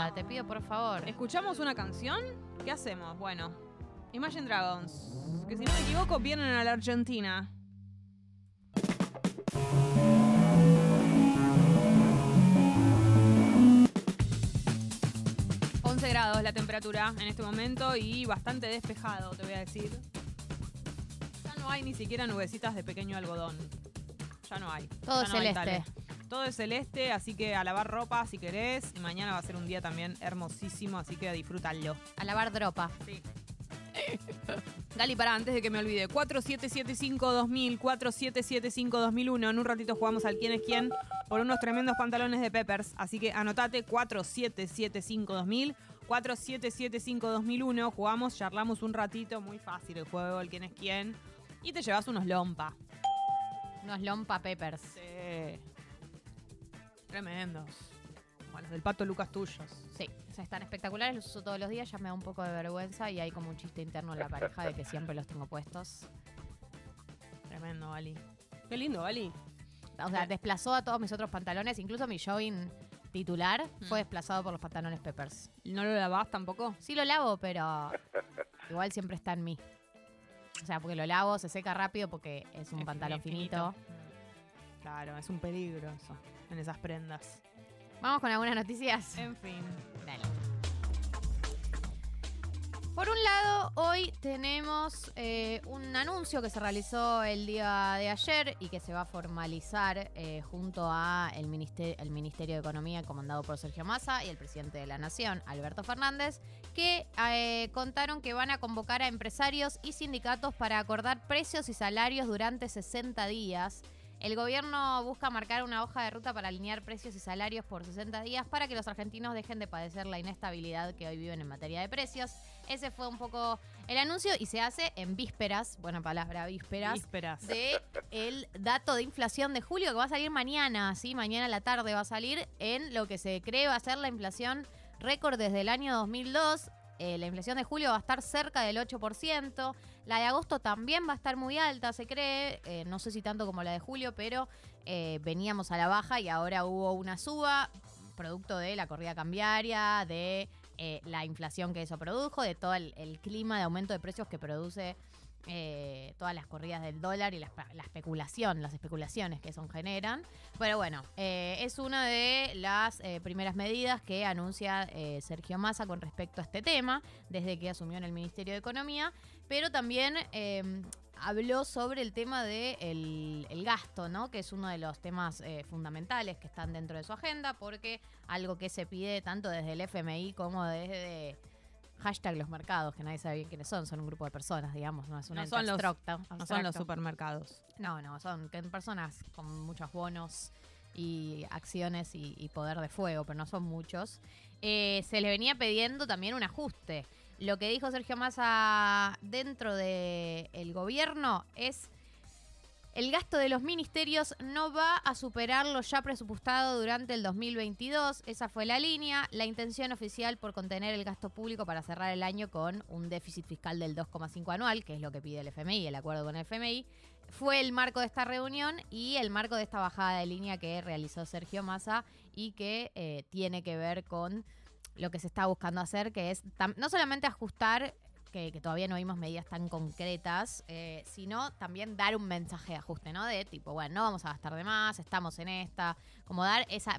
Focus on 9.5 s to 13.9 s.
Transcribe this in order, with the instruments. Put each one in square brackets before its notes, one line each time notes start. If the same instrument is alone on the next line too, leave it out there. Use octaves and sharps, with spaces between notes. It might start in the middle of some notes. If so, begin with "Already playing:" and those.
[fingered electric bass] C#3
C#3
A3
C#4
E3
E3
A3
C#4
C#4
C#3
E3
A3
C#3
C#3
F#3
C#4
A2
A2
A3
C#4
B3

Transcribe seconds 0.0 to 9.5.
nada. Te pido por favor. ¿Escuchamos una canción? ¿Qué hacemos? Bueno, Imagine Dragons, que si no me equivoco vienen a la Argentina.